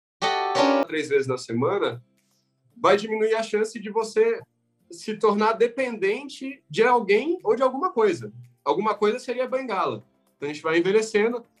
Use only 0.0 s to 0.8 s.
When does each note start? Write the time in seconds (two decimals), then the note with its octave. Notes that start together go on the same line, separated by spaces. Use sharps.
0.22 F#4 G4 A4 D#5 F#5
0.55 C#4 D4 F4 A#4 B4 C#5